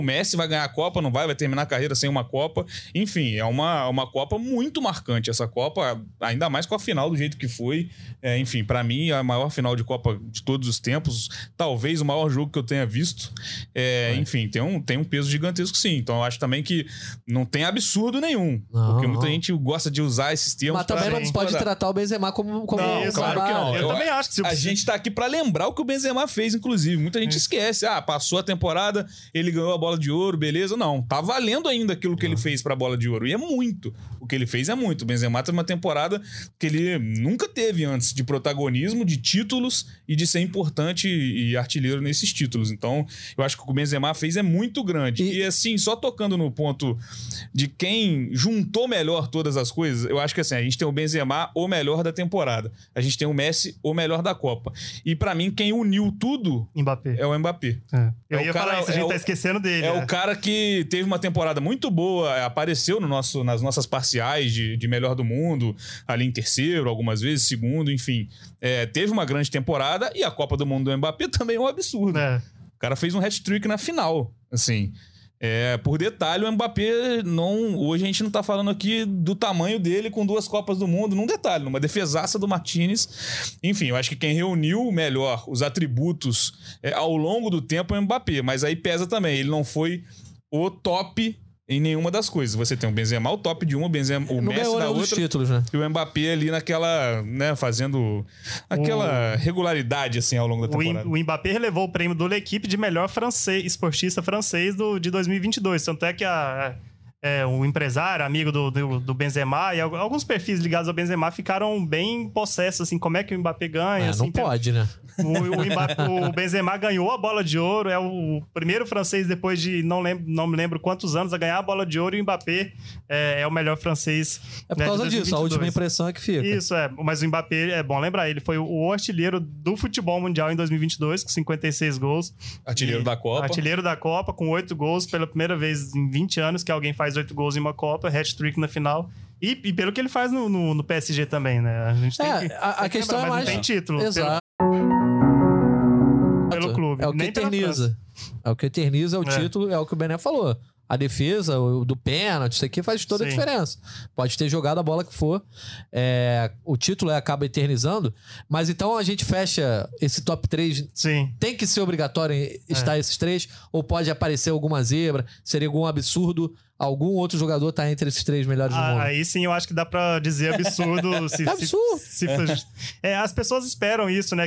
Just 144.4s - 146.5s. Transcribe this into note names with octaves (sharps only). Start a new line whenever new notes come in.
F#3 A5
B3
A#5
B2
C#2
F#3
B3
B2
C#2
F#3